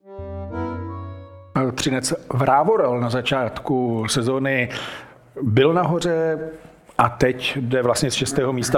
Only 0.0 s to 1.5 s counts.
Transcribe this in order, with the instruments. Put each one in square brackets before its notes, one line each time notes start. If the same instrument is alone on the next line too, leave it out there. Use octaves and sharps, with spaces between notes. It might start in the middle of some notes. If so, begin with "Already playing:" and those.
[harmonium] G3
[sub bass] F2
[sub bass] F#2 [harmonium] B3 E4 A#4
[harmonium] C#5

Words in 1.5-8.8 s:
Třinec Vrávorel na začátku sezóny byl nahoře, a teď jde vlastně z šestého místa.